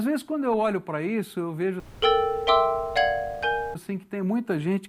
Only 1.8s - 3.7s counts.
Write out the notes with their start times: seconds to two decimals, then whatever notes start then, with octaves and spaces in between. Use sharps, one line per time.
2.02 A4 A#4 G5 E6 A6
2.47 A#4 E5 G5 C6 D6 E6
2.96 D5 F5 F#5 G#6 F#7
3.43 A#4 G#5 G6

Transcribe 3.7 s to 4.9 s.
assim que tem muita gente